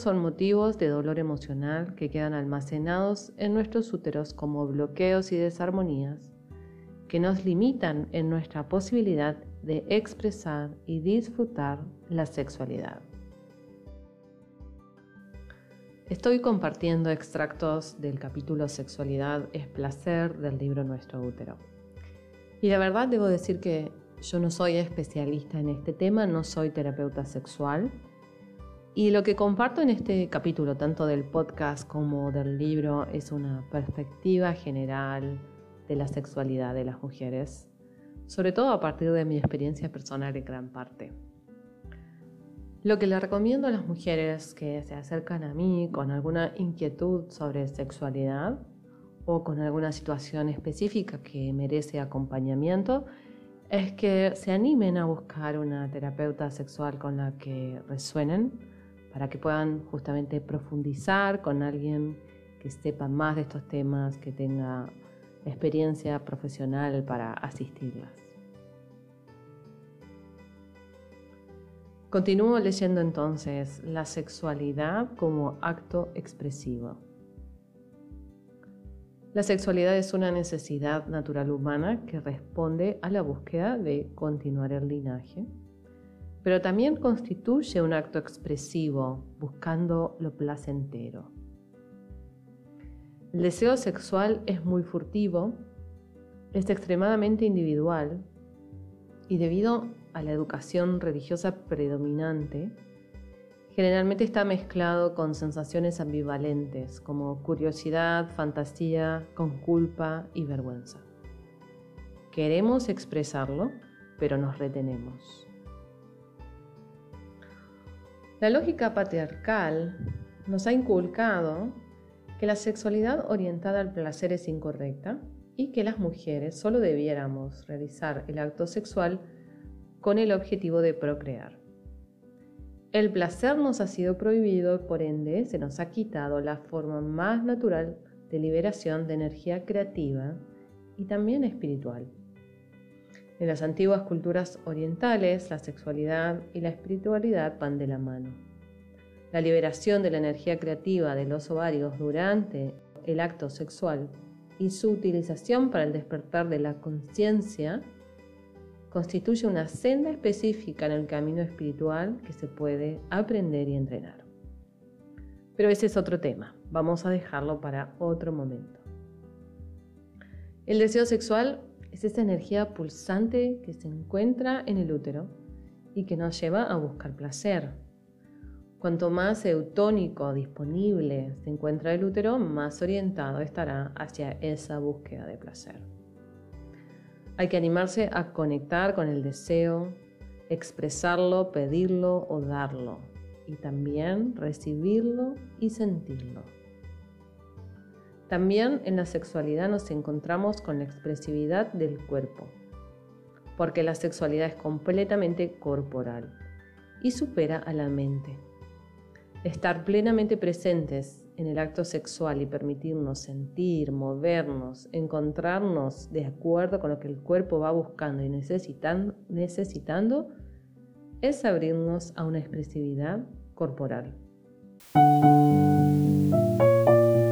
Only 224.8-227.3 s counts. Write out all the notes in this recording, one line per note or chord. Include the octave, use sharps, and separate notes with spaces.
D3 F#5
D3 F#5
G2
D3
G2
A#2 E5
A#2 C#5
A#2 D5
A#2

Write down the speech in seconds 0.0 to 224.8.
son motivos de dolor emocional que quedan almacenados en nuestros úteros como bloqueos y desarmonías que nos limitan en nuestra posibilidad de expresar y disfrutar la sexualidad. Estoy compartiendo extractos del capítulo Sexualidad es placer del libro Nuestro útero. Y la verdad debo decir que yo no soy especialista en este tema, no soy terapeuta sexual, y lo que comparto en este capítulo, tanto del podcast como del libro, es una perspectiva general de la sexualidad de las mujeres, sobre todo a partir de mi experiencia personal en gran parte. Lo que le recomiendo a las mujeres que se acercan a mí con alguna inquietud sobre sexualidad o con alguna situación específica que merece acompañamiento es que se animen a buscar una terapeuta sexual con la que resuenen para que puedan justamente profundizar con alguien que sepa más de estos temas, que tenga experiencia profesional para asistirlas. Continúo leyendo entonces la sexualidad como acto expresivo. La sexualidad es una necesidad natural humana que responde a la búsqueda de continuar el linaje pero también constituye un acto expresivo buscando lo placentero. El deseo sexual es muy furtivo, es extremadamente individual y debido a la educación religiosa predominante, generalmente está mezclado con sensaciones ambivalentes como curiosidad, fantasía, con culpa y vergüenza. Queremos expresarlo, pero nos retenemos. La lógica patriarcal nos ha inculcado que la sexualidad orientada al placer es incorrecta y que las mujeres solo debiéramos realizar el acto sexual con el objetivo de procrear. El placer nos ha sido prohibido, por ende se nos ha quitado la forma más natural de liberación de energía creativa y también espiritual. En las antiguas culturas orientales, la sexualidad y la espiritualidad van de la mano. La liberación de la energía creativa de los ovarios durante el acto sexual y su utilización para el despertar de la conciencia constituye una senda específica en el camino espiritual que se puede aprender y entrenar. Pero ese es otro tema, vamos a dejarlo para otro momento. El deseo sexual es esa energía pulsante que se encuentra en el útero y que nos lleva a buscar placer. Cuanto más eutónico disponible se encuentra el útero, más orientado estará hacia esa búsqueda de placer. Hay que animarse a conectar con el deseo, expresarlo, pedirlo o darlo, y también recibirlo y sentirlo. También en la sexualidad nos encontramos con la expresividad del cuerpo, porque la sexualidad es completamente corporal y supera a la mente. Estar plenamente presentes en el acto sexual y permitirnos sentir, movernos, encontrarnos de acuerdo con lo que el cuerpo va buscando y necesitando, es abrirnos a una expresividad corporal